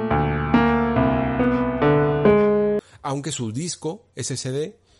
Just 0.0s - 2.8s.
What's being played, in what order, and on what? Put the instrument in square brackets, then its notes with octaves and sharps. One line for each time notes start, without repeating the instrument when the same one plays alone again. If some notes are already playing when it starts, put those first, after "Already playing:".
Already playing: [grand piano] A#2 A3
D2
A#3
C2
B3
D3
G#3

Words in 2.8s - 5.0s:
aunque su disco SSD